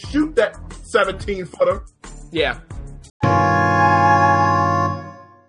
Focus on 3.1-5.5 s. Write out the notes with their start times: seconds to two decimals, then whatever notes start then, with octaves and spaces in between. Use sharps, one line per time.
3.23 G2 B2 D#3 F4 C#5 G#5